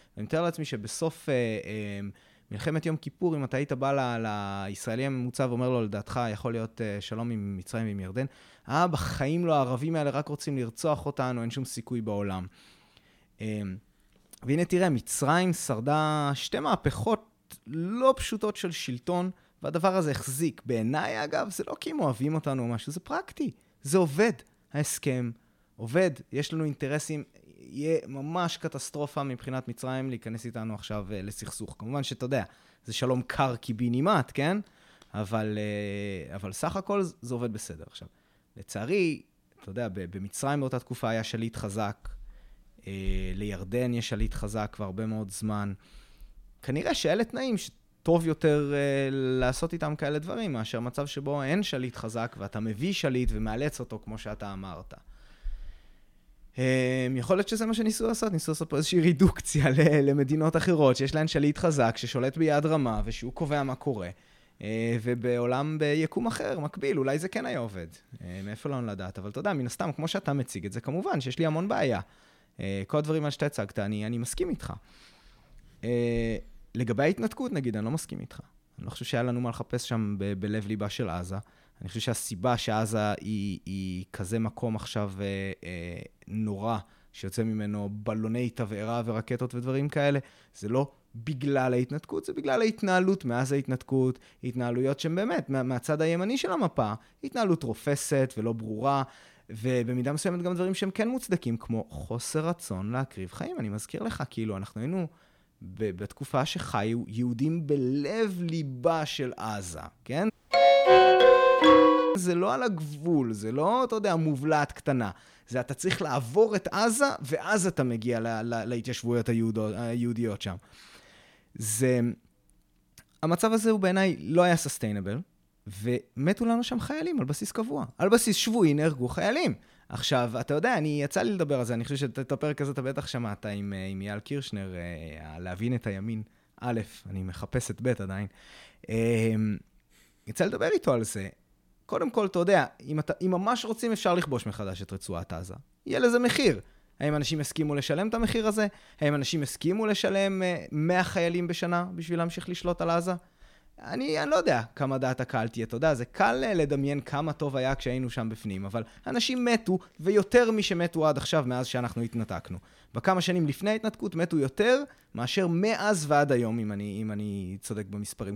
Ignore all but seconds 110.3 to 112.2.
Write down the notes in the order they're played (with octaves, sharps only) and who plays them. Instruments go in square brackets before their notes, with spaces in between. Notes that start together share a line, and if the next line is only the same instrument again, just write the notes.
[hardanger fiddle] C#5 [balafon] F5
[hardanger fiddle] F#4 C5
[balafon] B4 [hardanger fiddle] C5
[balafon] D#4 C5 C#6 [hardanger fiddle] B4